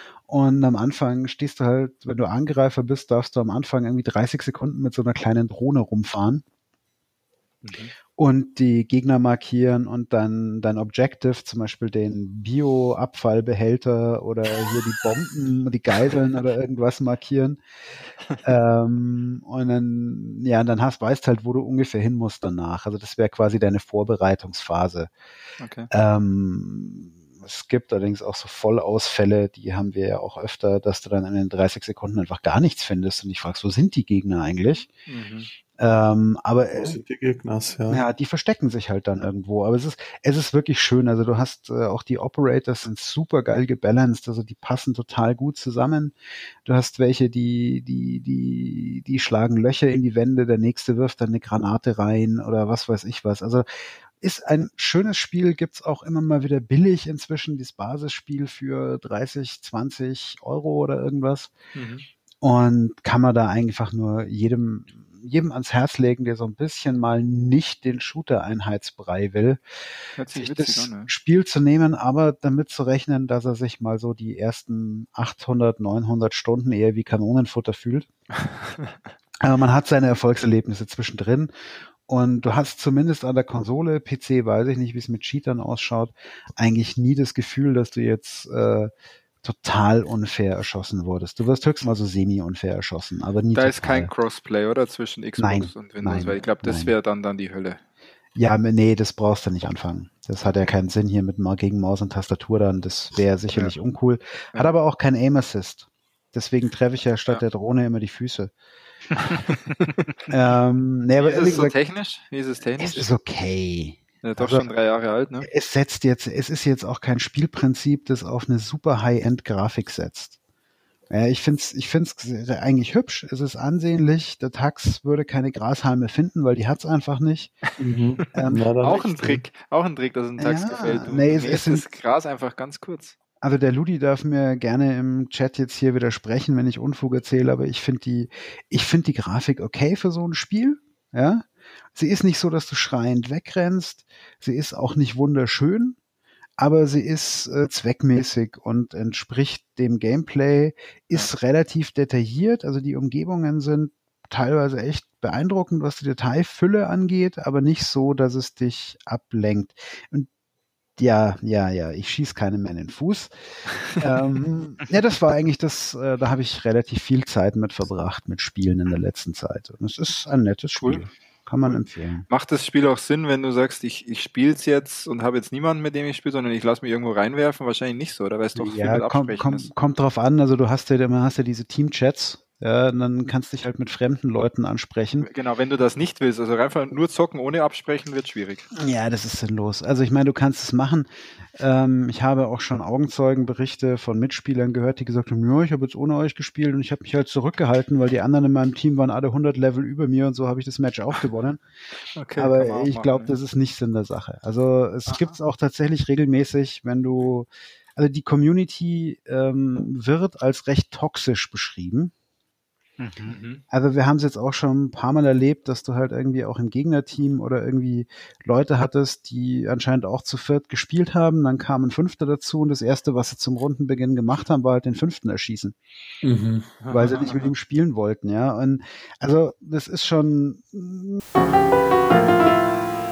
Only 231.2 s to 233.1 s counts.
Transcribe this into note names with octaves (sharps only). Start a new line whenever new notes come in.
D2 C#3 F3 F#4
G4
B4
F#4
A2 F3 A#3 F4
F4
E4
F4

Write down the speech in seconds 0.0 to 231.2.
Und am Anfang stehst du halt, wenn du Angreifer bist, darfst du am Anfang irgendwie 30 Sekunden mit so einer kleinen Drohne rumfahren. Mhm und die Gegner markieren und dann dein Objective, zum Beispiel den Bio-Abfallbehälter oder hier die Bomben, die Geiseln oder irgendwas markieren. ähm, und dann, ja, dann hast, weißt halt, wo du ungefähr hin musst danach. Also das wäre quasi deine Vorbereitungsphase. Okay. Ähm, es gibt allerdings auch so Vollausfälle, die haben wir ja auch öfter, dass du dann in den 30 Sekunden einfach gar nichts findest und ich fragst, wo sind die Gegner eigentlich? Mhm. Ähm, aber sind die Gegners, ja. ja, die verstecken sich halt dann irgendwo. Aber es ist, es ist wirklich schön. Also du hast äh, auch die Operators sind super geil gebalanced, also die passen total gut zusammen. Du hast welche, die, die, die, die schlagen Löcher in die Wände, der nächste wirft dann eine Granate rein oder was weiß ich was. Also ist ein schönes Spiel, gibt's auch immer mal wieder billig inzwischen, dieses Basisspiel für 30, 20 Euro oder irgendwas. Mhm. Und kann man da einfach nur jedem jedem ans Herz legen, der so ein bisschen mal nicht den Shooter-Einheitsbrei will, sich das an, ne? Spiel zu nehmen, aber damit zu rechnen, dass er sich mal so die ersten 800, 900 Stunden eher wie Kanonenfutter fühlt. aber man hat seine Erfolgserlebnisse zwischendrin und du hast zumindest an der Konsole, PC weiß ich nicht, wie es mit Cheatern ausschaut, eigentlich nie das Gefühl, dass du jetzt äh, total unfair erschossen wurdest. Du wirst höchstens mal so semi-unfair erschossen, aber nie Da total. ist kein Crossplay, oder? Zwischen Xbox nein, und Windows, nein, weil ich glaube, das wäre dann dann die Hölle. Ja, nee, das brauchst du nicht anfangen. Das hat ja keinen Sinn hier mit gegen Maus und Tastatur dann. Das wäre sicherlich ja. uncool. Hat ja. aber auch kein Aim Assist. Deswegen treffe ich ja statt ja. der Drohne immer die Füße. ähm, nee, aber Wie ist es so technisch? Wie ist es technisch? Es ist okay. Ja, doch also, schon drei Jahre alt, ne? Es setzt jetzt, es ist jetzt auch kein Spielprinzip, das auf eine super High-End-Grafik setzt. Ja, ich find's, ich find's eigentlich hübsch. Es ist ansehnlich. Der Tax würde keine Grashalme finden, weil die hat's einfach nicht. Mhm. Ähm, ja, auch ein Trick, auch ein Trick, dass ein Tax ja, gefällt. Du nee, es, es ist das Gras einfach ganz kurz. Also der Ludi darf mir gerne im Chat jetzt hier widersprechen, wenn ich Unfug erzähle, aber ich finde die, ich finde die Grafik okay für so ein Spiel. Ja, Sie ist nicht so, dass du schreiend wegrennst. Sie ist auch nicht wunderschön, aber sie ist äh, zweckmäßig und entspricht dem Gameplay, ist relativ detailliert. Also die Umgebungen sind teilweise echt beeindruckend, was die Detailfülle angeht, aber nicht so, dass es dich ablenkt. Und ja, ja, ja, ich schieß keinem mehr in den Fuß. ähm, ja, das war eigentlich das, äh, da habe ich relativ viel Zeit mit verbracht, mit Spielen in der letzten Zeit. Und es ist ein nettes Spiel. Cool. Kann man empfehlen. Macht das Spiel auch Sinn, wenn du sagst, ich, ich spiele es jetzt und habe jetzt niemanden, mit dem ich spiele, sondern ich lasse mich irgendwo reinwerfen? Wahrscheinlich nicht so, oder? Weißt du doch ja, viel mit komm, komm, Kommt drauf an, also du hast ja, hast ja diese Team-Chats, ja, dann kannst du dich halt mit fremden Leuten ansprechen. Genau, wenn du das nicht willst, also einfach nur zocken ohne absprechen, wird schwierig. Ja, das ist sinnlos. Also ich meine, du kannst es machen. Ähm, ich habe auch schon Augenzeugenberichte von Mitspielern gehört, die gesagt haben, ja, ich habe jetzt ohne euch gespielt und ich habe mich halt zurückgehalten, weil die anderen in meinem Team waren alle 100 Level über mir und so habe ich das Match auch gewonnen. okay, Aber ich glaube, das ist nicht Sinn der Sache. Also es gibt es auch tatsächlich regelmäßig, wenn du also die Community ähm, wird als recht toxisch beschrieben. Mhm. Also wir haben es jetzt auch schon ein paar Mal erlebt, dass du halt irgendwie auch im Gegnerteam oder irgendwie Leute hattest, die anscheinend auch zu viert gespielt haben. Dann kam ein Fünfter dazu und das Erste, was sie zum Rundenbeginn gemacht haben, war halt den Fünften erschießen. Mhm. Weil sie nicht mit ihm spielen wollten, ja. Und also das ist schon,